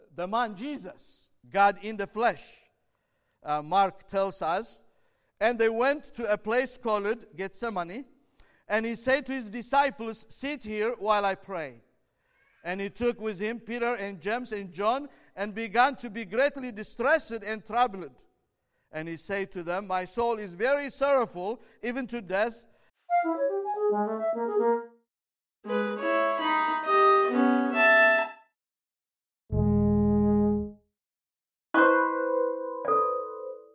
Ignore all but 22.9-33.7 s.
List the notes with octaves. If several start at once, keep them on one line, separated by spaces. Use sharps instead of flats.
F5
E4
C#5
G4
G#5
G#4
G#3
A3
E5
A#3
G#4
A#3
G#3 B4
E4 C#5
D#4 B5
G4 D#5
B3 C#4
E5 A5
D#1 G#3
E4 B4 C5 D#5 C#6
A4 D5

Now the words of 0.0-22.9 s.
the man Jesus, God in the flesh. Uh, Mark tells us, and they went to a place called Gethsemane, and he said to his disciples, Sit here while I pray. And he took with him Peter and James and John and began to be greatly distressed and troubled. And he said to them, My soul is very sorrowful, even to death.